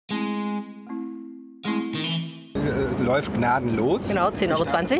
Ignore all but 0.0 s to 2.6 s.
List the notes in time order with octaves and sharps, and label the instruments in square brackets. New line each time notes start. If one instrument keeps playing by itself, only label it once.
[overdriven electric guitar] G#3 [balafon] A3 C4 E4
[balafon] A3 C4 E4
[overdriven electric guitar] G#3 [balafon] A3 C4 E4
[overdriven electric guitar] D#3
E3